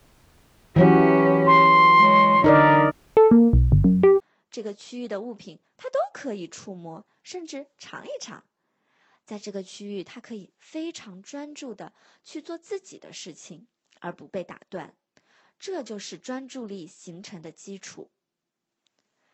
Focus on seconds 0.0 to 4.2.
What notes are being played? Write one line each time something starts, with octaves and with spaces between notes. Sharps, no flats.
E3 F#3 C#4 F#4 G4
C6
G#3 C#5
D3 D#4 A#4 D5
A4
A#3
B1
G1
F#2
G4